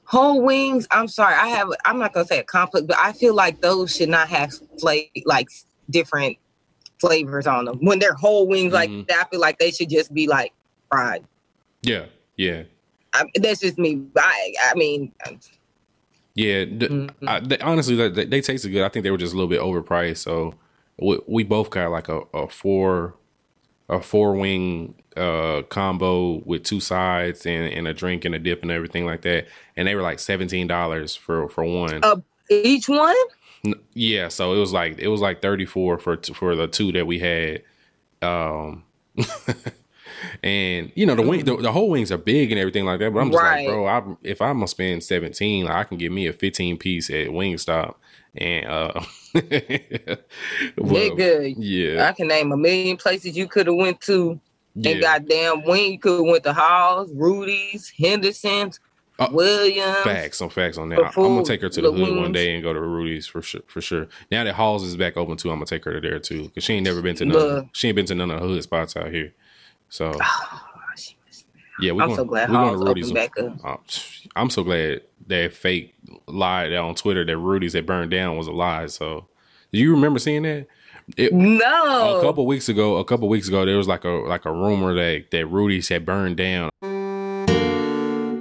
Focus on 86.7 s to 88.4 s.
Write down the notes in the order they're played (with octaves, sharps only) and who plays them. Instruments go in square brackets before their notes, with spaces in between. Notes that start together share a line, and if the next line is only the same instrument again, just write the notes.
[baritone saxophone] G3
[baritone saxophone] D3 [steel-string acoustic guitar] A#3 F#4